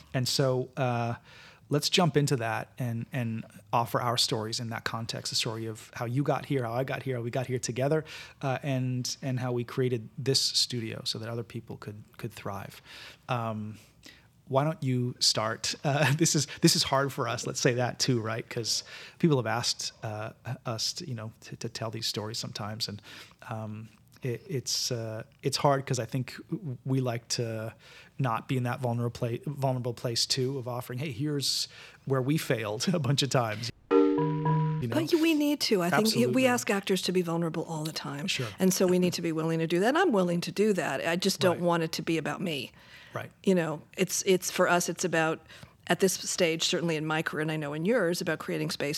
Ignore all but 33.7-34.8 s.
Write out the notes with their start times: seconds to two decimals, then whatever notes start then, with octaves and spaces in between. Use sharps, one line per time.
33.91 D4 G4 A#4
34.18 D#3
34.46 D#3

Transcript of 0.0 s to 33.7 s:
And so. Uh, let's jump into that and and offer our stories in that context, the story of how you got here, how I got here, how we got here together, uh, and and how we created this studio so that other people could could thrive. Um, why don't you start? Uh, this is this is hard for us. Let's say that too, right? Because people have asked uh, us, to, you know, to, to, tell these stories sometimes, and um, it, it's uh, it's hard because I think we like to not be in that vulnerable place, vulnerable place too of offering, hey, here's where we failed a bunch of times.